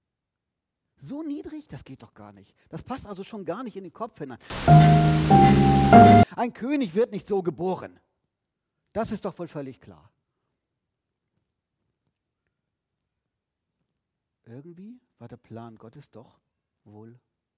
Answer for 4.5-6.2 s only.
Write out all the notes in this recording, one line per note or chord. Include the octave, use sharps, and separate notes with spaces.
D#2 D#3 G#3 D#4 F5
C#2 C#3 G3 G5
G#2 G3 A#3 F5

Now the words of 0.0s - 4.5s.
So niedrig, das geht doch gar nicht. Das passt also schon gar nicht in den Kopf hinein.